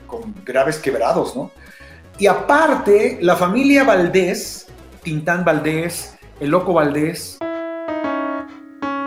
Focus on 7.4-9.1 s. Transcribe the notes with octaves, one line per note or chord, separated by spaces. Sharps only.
E4
D#4
C#4
C#4